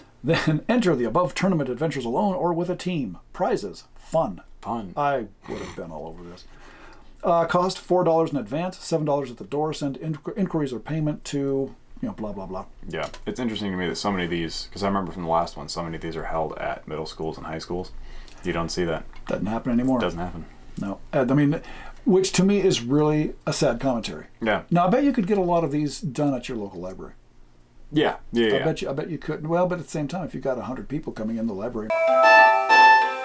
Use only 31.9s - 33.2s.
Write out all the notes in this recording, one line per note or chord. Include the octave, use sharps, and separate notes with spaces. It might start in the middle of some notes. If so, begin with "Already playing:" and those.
Already playing: E4
C4
A5
G4
C5 A5
C4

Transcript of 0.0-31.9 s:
Then enter the above tournament adventures alone or with a team. Prizes, fun. Fun. I would have been all over this. Uh, cost four dollars in advance, seven dollars at the door. Send in- inquiries or payment to you know, blah blah blah. Yeah, it's interesting to me that so many of these, because I remember from the last one, so many of these are held at middle schools and high schools. You don't see that. Doesn't happen anymore. Doesn't happen. No, uh, I mean, which to me is really a sad commentary. Yeah. Now, I bet you could get a lot of these done at your local library. Yeah. Yeah. I yeah. bet you. I bet you could. Well, but at the same time, if you got hundred people coming in, the library